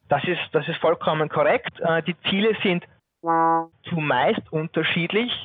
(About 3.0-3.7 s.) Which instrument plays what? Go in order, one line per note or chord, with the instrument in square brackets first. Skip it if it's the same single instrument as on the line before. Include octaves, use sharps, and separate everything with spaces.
[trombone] E3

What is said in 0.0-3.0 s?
Das ist, das ist vollkommen korrekt. Äh, die Ziele sind